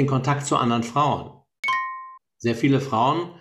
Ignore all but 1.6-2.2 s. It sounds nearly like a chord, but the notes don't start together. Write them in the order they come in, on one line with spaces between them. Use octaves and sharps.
C#7 C6 A#6